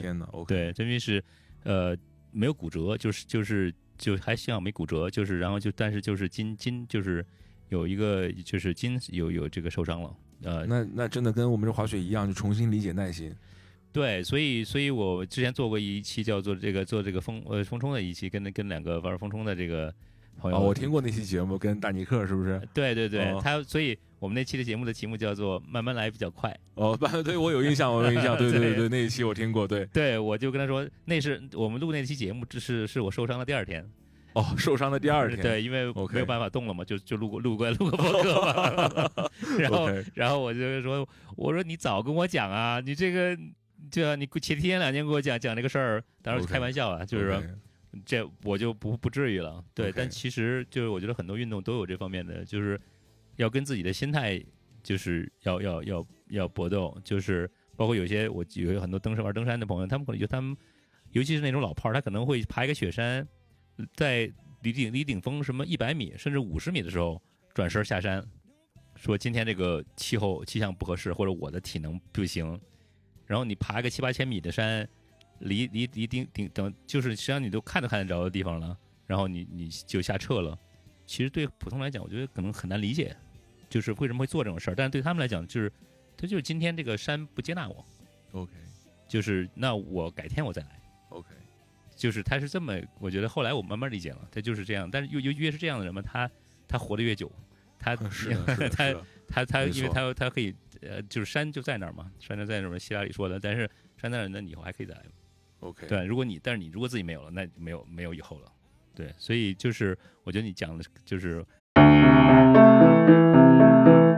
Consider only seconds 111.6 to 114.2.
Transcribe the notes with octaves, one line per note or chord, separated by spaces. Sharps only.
D2
C3
C3
A3
E3
E3
C3
A3
E3